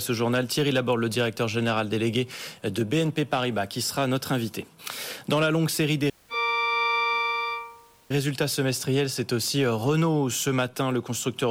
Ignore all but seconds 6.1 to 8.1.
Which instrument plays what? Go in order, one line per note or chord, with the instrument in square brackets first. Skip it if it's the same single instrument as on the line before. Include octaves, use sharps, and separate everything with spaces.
[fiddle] A#4 D6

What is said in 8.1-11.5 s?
résultats semestriels, c'est aussi euh, Renault ce matin, le constructeur